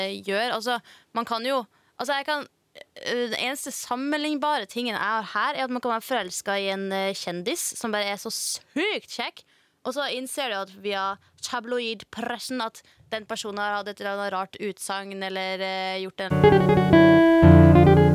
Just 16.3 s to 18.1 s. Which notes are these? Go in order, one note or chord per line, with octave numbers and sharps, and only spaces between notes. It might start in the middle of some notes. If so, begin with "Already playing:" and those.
Already playing: F#2 D3 F#3
G#4
G4
F#4
G#4
F#4
E4
F2 D3 F3
F4
G4
G#4